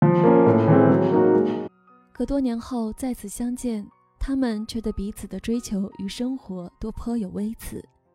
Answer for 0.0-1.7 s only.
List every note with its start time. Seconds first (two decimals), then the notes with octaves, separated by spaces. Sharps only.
0.02 F3
0.24 A#3 C#4
0.46 A2
0.68 E3 G#3 C4
0.90 F#3
1.12 A#3 D#4 F#4
1.34 G#3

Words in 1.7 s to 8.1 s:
可多年后再次相见，他们却对彼此的追求与生活都颇有微词。